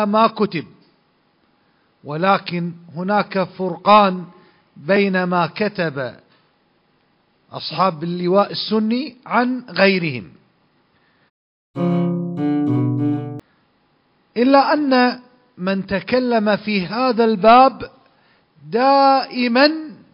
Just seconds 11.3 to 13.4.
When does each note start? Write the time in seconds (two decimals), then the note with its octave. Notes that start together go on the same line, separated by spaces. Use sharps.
11.76 C#3 F3
12.38 D3
12.67 B2
12.99 D3